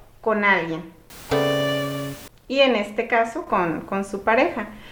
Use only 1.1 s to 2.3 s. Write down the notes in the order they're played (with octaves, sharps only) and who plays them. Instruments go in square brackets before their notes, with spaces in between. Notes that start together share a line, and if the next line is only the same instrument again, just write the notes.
[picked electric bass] C#3 [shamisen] A3 B3 C4 [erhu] D5